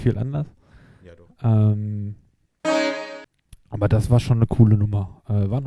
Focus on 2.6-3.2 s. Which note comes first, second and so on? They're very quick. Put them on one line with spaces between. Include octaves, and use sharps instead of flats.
D#4 C#4 G#3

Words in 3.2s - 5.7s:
aber das war schon eine coole Nummer. Äh, waren